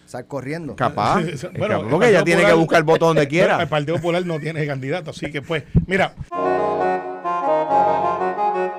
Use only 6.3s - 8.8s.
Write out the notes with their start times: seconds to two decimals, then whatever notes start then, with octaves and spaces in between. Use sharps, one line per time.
6.32 F#2 D#3 F4
6.44 F#4
6.57 G#3 G#4
6.80 F#3 F#4
7.24 F3 F4
7.42 C#4
7.46 D#3 D#4
7.69 F#2 C#3 F3 C#4
7.86 D#3 D#4
8.03 F3 F4
8.20 F#3 F#4
8.37 G#3 G#4
8.53 F#3 F#4